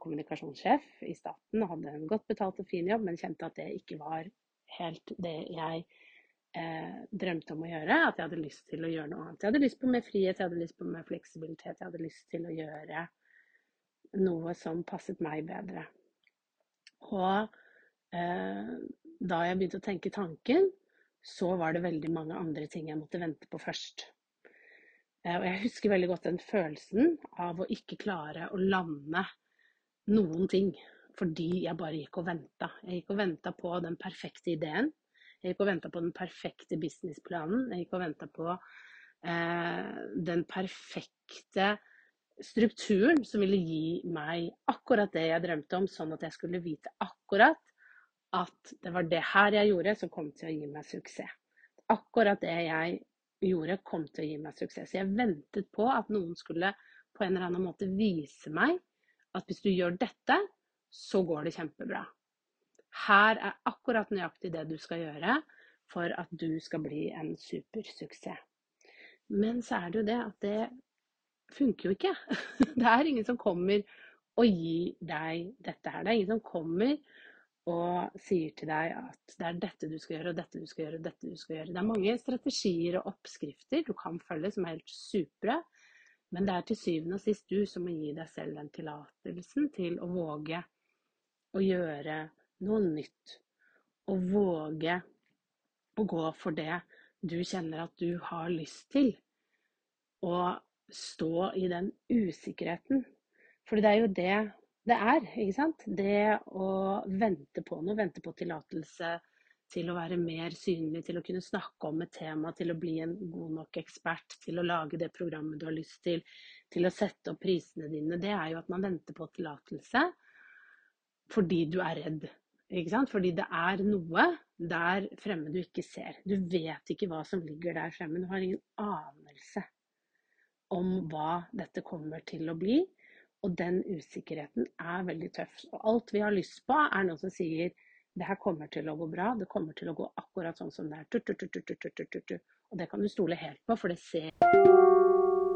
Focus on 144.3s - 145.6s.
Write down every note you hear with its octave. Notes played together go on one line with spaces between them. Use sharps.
F5
G4
F#4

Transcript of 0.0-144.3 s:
kommunikasjonssjef i staten og hadde en godt betalt og fin jobb, men kjente at det ikke var helt det jeg eh, drømte om å gjøre. At jeg hadde lyst til å gjøre noe annet. Jeg hadde lyst på mer frihet, jeg hadde lyst på mer fleksibilitet. Jeg hadde lyst til å gjøre noe som passet meg bedre. Og eh, da jeg begynte å tenke tanken, så var det veldig mange andre ting jeg måtte vente på først. Eh, og jeg husker veldig godt den følelsen av å ikke klare å lande noen ting. Fordi jeg bare gikk og venta. Jeg gikk og venta på den perfekte ideen. Jeg gikk og venta på den perfekte businessplanen. Jeg gikk og venta på eh, den perfekte strukturen som ville gi meg akkurat det jeg drømte om, sånn at jeg skulle vite akkurat at det var det her jeg gjorde som kom til å gi meg suksess. Akkurat det jeg gjorde, kom til å gi meg suksess. Så jeg ventet på at noen skulle på en eller annen måte vise meg at hvis du gjør dette, så går det kjempebra. Her er akkurat nøyaktig det du skal gjøre for at du skal bli en supersuksess. Men så er det jo det at det funker jo ikke. Det er ingen som kommer og gir deg dette her. Det er ingen som kommer og sier til deg at det er dette du skal gjøre, og dette du skal gjøre, og dette du skal gjøre. Det er mange strategier og oppskrifter du kan følge som er helt supre. Men det er til syvende og sist du som må gi deg selv den tillatelsen til å våge å gjøre noe nytt. Og våge å gå for det du kjenner at du har lyst til. Og stå i den usikkerheten. For det er jo det det er, ikke sant? Det å vente på noe, vente på tillatelse til å være mer synlig, til å kunne snakke om et tema, til å bli en god nok ekspert, til å lage det programmet du har lyst til, til å sette opp prisene dine, det er jo at man venter på tillatelse fordi du er redd. Ikke sant? Fordi det er noe der fremme du ikke ser. Du vet ikke hva som ligger der fremme. Du har ingen anelse om hva dette kommer til å bli. Og den usikkerheten er veldig tøff. Og alt vi har lyst på, er noe som sier det her kommer til å gå bra, det kommer til å gå akkurat sånn som det er. Og det kan du stole helt på, for det ser